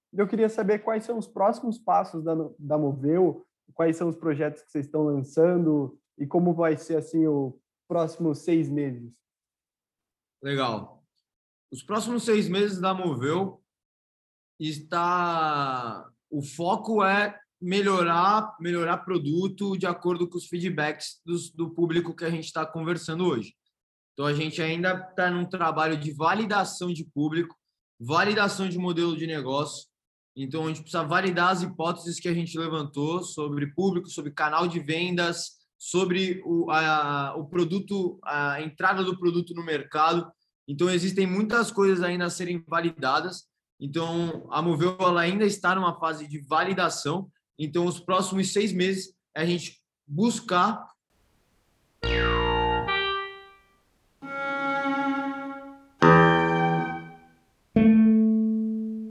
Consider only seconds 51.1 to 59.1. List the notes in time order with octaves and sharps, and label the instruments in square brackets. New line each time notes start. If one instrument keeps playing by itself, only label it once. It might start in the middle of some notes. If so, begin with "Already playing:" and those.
[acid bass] A#1 [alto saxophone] A#4
[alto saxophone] G4
[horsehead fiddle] C#4
[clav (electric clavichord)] E2 [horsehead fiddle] G5
[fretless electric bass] A3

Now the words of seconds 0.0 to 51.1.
Eu queria saber quais são os próximos passos da, da Moveu, quais são os projetos que vocês estão lançando e como vai ser assim o próximos seis meses. Legal. Os próximos seis meses da Moveu está o foco é melhorar, melhorar produto de acordo com os feedbacks dos, do público que a gente está conversando hoje. Então, a gente ainda está num trabalho de validação de público, validação de modelo de negócio. Então, a gente precisa validar as hipóteses que a gente levantou sobre público, sobre canal de vendas, sobre o, a, o produto, a entrada do produto no mercado. Então, existem muitas coisas ainda a serem validadas. Então, a Moveu ela ainda está numa fase de validação, então, os próximos seis meses a gente buscar